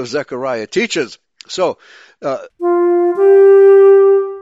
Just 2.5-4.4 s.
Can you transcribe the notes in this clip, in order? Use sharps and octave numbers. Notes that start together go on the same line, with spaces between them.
F4
G4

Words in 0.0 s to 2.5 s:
of Zechariah teaches. So, uh,